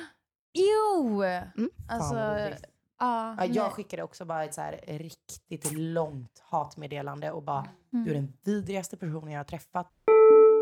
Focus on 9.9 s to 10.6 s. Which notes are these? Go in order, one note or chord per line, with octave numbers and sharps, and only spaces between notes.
A4
D4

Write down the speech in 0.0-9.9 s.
Jo! Mm. Alltså, vidrigt. ja, Ja, jag skickade också bara ett så här riktigt långt hatmeddelande och bara, Mm. du är den vidrigaste personen jag har träffat.